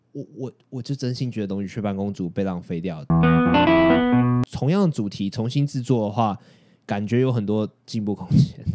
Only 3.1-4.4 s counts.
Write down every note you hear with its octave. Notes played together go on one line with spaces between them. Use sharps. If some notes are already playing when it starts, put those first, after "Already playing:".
Already playing: E2
B3
F2
D4
F2 E4
B3
B2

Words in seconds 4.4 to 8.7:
同样的主题重新制作的话，感觉有很多进步空间。